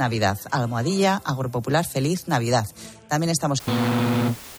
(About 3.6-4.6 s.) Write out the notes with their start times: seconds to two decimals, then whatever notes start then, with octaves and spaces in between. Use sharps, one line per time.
3.68 A#2 B3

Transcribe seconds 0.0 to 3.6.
Navidad. Almohadilla agropopular feliz Navidad. También estamos